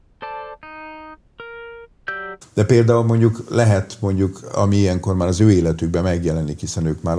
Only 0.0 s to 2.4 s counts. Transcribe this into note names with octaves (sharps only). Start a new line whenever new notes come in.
A4 C5 D5 A5
D#4
A#4
F#3 G4 D5 E6 G6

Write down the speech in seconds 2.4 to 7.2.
De például mondjuk lehet mondjuk, ami ilyenkor már az ő életükben megjelenik, hiszen ők már